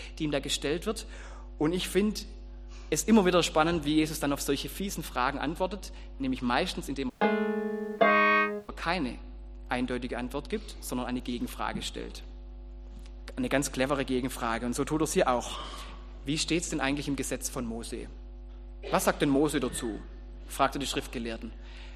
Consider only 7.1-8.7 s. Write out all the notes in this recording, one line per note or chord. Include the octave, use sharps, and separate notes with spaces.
G#3 A3
G#3 D#4 F5 C#6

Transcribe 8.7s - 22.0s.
er keine eindeutige Antwort gibt, sondern eine Gegenfrage stellt. Eine ganz clevere Gegenfrage. Und so tut er es hier auch. Wie steht es denn eigentlich im Gesetz von Mose? Was sagt denn Mose dazu? fragte die Schriftgelehrten.